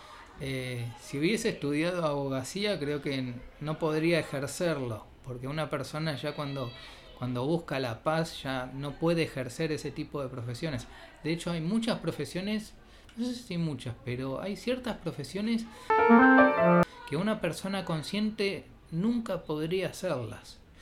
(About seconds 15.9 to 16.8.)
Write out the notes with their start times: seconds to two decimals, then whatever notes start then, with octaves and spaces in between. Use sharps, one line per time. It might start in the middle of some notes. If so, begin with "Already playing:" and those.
Already playing: A4
15.98 A#4
16.10 A#3
16.18 C4 C5
16.38 D5
16.57 F3 E5